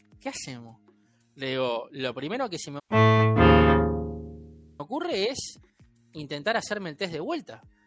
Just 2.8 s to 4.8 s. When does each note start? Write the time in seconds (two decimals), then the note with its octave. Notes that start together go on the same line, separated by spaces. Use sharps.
2.92 A2 A3
3.38 D#2 C#3 F3